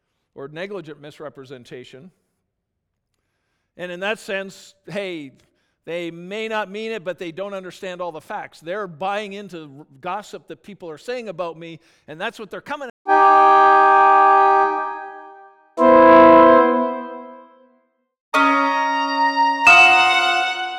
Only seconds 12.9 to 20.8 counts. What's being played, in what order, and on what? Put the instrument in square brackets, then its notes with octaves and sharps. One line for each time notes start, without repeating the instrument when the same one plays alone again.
[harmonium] D#4 G4 G5 G#5
[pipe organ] B3 C5 [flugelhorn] E4
[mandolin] C#4 D#5 [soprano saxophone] A#5
[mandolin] F4 D#6 [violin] F#5 [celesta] E7